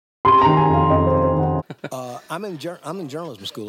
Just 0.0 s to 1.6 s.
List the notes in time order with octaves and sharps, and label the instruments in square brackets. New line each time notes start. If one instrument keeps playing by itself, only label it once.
[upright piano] C3 C6
D#3 A#5
G#5
F2 F5
F2 D#5
C3 C5
C5
D#3
F#5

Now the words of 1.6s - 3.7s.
uh, I'm in I'm in journalism school